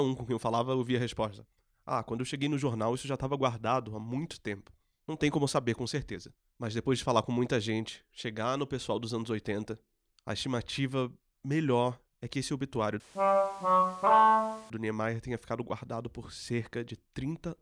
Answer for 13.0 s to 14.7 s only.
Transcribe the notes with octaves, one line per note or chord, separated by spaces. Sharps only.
G3
F#3
G3
A3